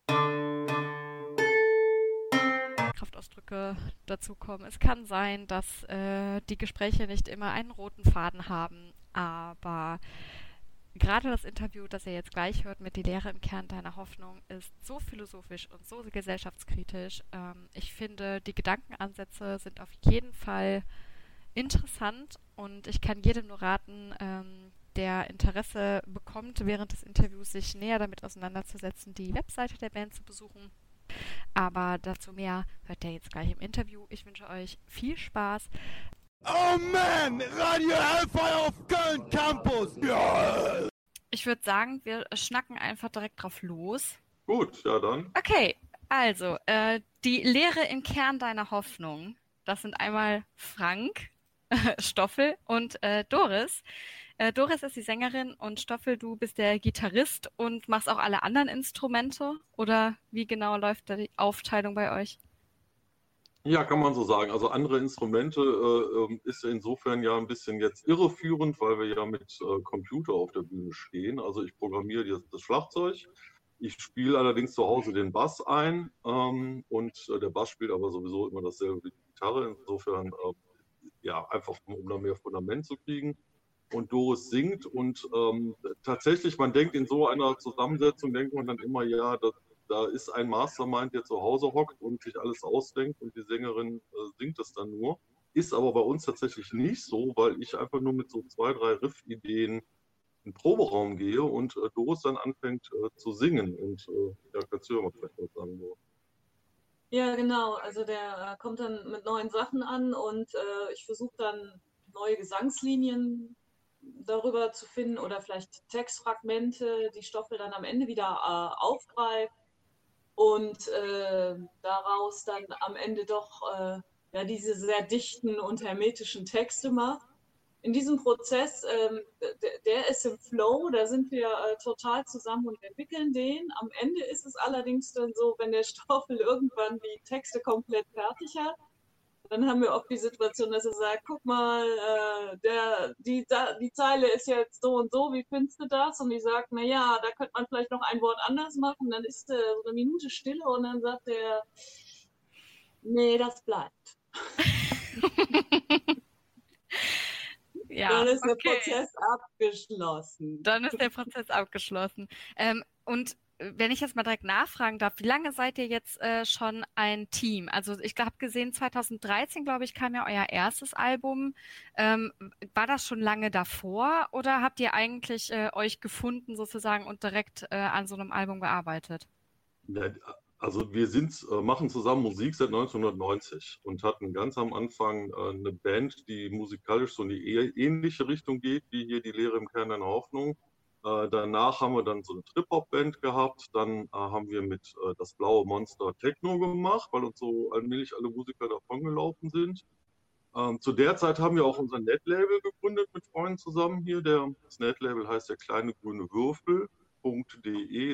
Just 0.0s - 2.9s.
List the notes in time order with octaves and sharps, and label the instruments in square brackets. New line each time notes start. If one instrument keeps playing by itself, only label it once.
[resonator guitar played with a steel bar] D3
D3
A4
C4
A#2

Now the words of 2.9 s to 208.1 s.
Kraftausdrücke dazukommen. Es kann sein, dass äh, die Gespräche nicht immer einen roten Faden haben. Aber gerade das Interview, das ihr jetzt gleich hört mit Die Lehre im Kern deiner Hoffnung, ist so philosophisch und so gesellschaftskritisch. Ähm, ich finde, die Gedankenansätze sind auf jeden Fall interessant und ich kann jedem nur raten, ähm, der Interesse bekommt, während des Interviews sich näher damit auseinanderzusetzen, die Webseite der Band zu besuchen. Aber dazu mehr hört ihr jetzt gleich im Interview. Ich wünsche euch viel Spaß. Oh man, Radio Hellfire auf Köln Campus. Ja. Ich würde sagen, wir schnacken einfach direkt drauf los. Gut, ja dann. Okay, also äh, die Lehre im Kern deiner Hoffnung. Das sind einmal Frank, Stoffel und äh, Doris. Äh, Doris ist die Sängerin und Stoffel, du bist der Gitarrist und machst auch alle anderen Instrumente? Oder wie genau läuft da die Aufteilung bei euch? Ja, kann man so sagen. Also andere Instrumente äh, ähm, ist insofern ja ein bisschen jetzt irreführend, weil wir ja mit äh, Computer auf der Bühne stehen. Also ich programmiere das, das Schlagzeug. Ich spiele allerdings zu Hause den Bass ein ähm, und äh, der Bass spielt aber sowieso immer dasselbe wie die Gitarre. Insofern äh, ja, einfach um da mehr Fundament zu kriegen. Und Doris singt und ähm, tatsächlich, man denkt in so einer Zusammensetzung, denkt man dann immer, ja, da, da ist ein Mastermind, der zu Hause hockt und sich alles ausdenkt und die Sängerin äh, singt es dann nur. Ist aber bei uns tatsächlich nicht so, weil ich einfach nur mit so zwei, drei Riff-Ideen in den Proberaum gehe und äh, Doris dann anfängt äh, zu singen. Und äh, ja, kannst du ja mal vielleicht was sagen, Doris. Ja, genau. Also der äh, kommt dann mit neuen Sachen an und äh, ich versuche dann neue Gesangslinien darüber zu finden oder vielleicht Textfragmente, die Stoffel dann am Ende wieder äh, aufgreift und äh, daraus dann am Ende doch äh, ja diese sehr dichten und hermetischen Texte macht in diesem Prozess, ähm, der, der, ist im Flow, da sind wir äh, total zusammen und entwickeln den. Am Ende ist es allerdings dann so, wenn der Stoffel irgendwann die Texte komplett fertig hat, dann haben wir oft die Situation, dass er sagt, guck mal, äh, der, die, da, die Zeile ist jetzt so und so, wie findest du das? Und ich sage, na ja, da könnte man vielleicht noch ein Wort anders machen. Dann ist äh, so eine Minute Stille und dann sagt er, nee, das bleibt. Ja, dann ist okay. der Prozess abgeschlossen. Dann ist der Prozess abgeschlossen. Ähm, und wenn ich jetzt mal direkt nachfragen darf, wie lange seid ihr jetzt äh, schon ein Team? Also ich habe gesehen, 2013, glaube ich, kam ja euer erstes Album. Ähm, war das schon lange davor oder habt ihr eigentlich äh, euch gefunden sozusagen und direkt äh, an so einem Album gearbeitet? Also wir sind, äh, machen zusammen Musik seit 1990 und hatten ganz am Anfang äh, eine Band, die musikalisch so in die ähnliche Richtung geht, wie hier die Lehre im Kern der Hoffnung. Äh, danach haben wir dann so eine Trip-Hop-Band gehabt. Dann haben wir mit das Blaue Monster Techno gemacht, weil uns so allmählich alle Musiker davongelaufen sind. Ähm, zu der Zeit haben wir auch unser Netlabel gegründet mit Freunden zusammen hier. Das Netlabel heißt der kleine grüne Würfel.de